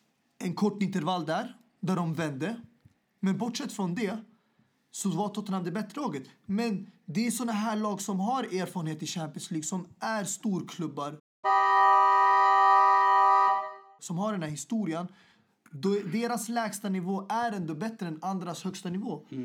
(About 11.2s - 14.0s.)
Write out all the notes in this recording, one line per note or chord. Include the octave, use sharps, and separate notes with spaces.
G4 D#5 B5